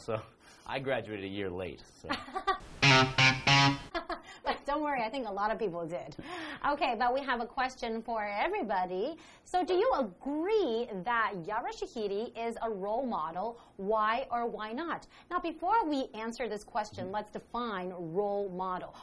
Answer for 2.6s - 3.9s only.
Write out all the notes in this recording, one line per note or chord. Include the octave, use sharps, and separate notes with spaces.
C#3
C3
C3
C#3